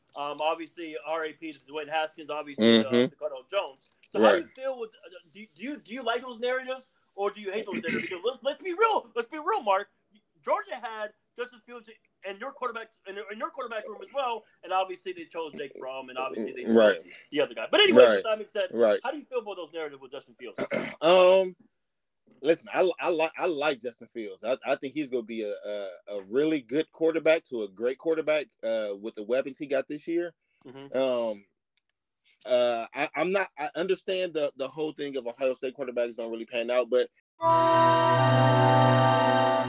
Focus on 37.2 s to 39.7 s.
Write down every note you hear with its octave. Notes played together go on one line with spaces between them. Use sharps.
B2 E4 E5 A#5 D6 G6
C4 D4